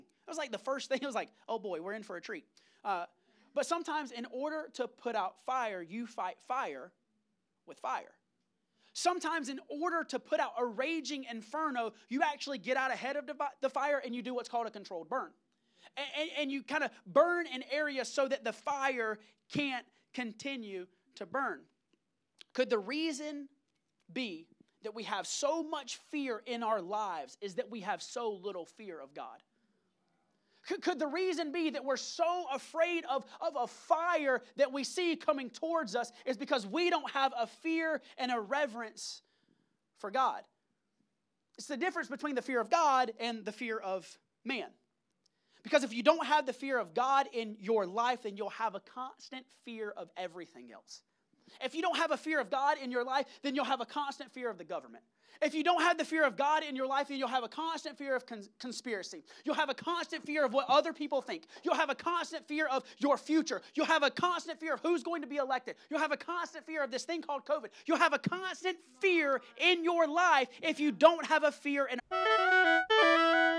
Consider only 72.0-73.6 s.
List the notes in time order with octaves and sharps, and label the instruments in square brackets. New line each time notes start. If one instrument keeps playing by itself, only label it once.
[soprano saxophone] F#4 [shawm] E5
[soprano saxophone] A4 [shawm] E5
[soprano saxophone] F#4
[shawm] F#5
[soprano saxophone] F#4
[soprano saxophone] E4 [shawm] F#5
[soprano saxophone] A4
[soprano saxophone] E4 [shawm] D5
[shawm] E5
F#5